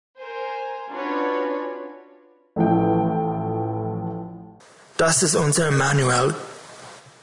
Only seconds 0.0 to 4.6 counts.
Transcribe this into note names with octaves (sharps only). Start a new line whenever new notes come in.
A#4 C5 G#5
C#4 D4 F4 F#4 B4 C#5
A1 A2 E3 F3 E4 G5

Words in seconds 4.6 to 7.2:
Das ist unser Emmanuel.